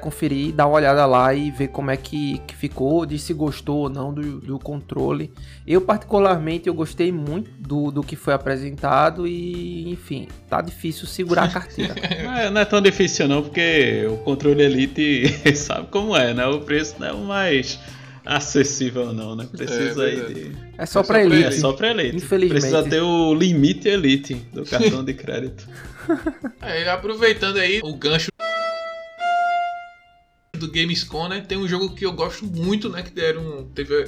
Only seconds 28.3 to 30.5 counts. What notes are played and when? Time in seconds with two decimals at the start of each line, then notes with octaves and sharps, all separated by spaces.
28.40 E5
29.20 F5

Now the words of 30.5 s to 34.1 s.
do Gamescom, né? Tem um jogo que eu gosto muito, né? Que deram, teve,